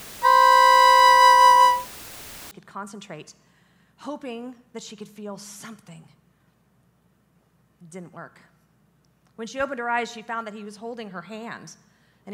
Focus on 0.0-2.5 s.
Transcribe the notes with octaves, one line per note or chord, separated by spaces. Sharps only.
C5 B5